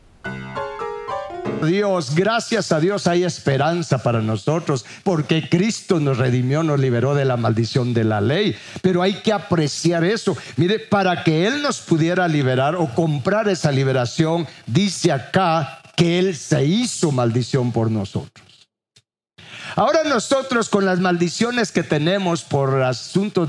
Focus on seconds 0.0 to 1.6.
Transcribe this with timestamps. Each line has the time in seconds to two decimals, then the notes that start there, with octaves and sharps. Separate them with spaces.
0.24 C2 F#6
0.55 G#4 C#5 A5 C6 C#6 F6
0.79 G#4 A#4 D6 E6
1.08 C#5 D5 G5 B5 C6
1.30 F4 F#4
1.45 A#2 C#3 G#3 A3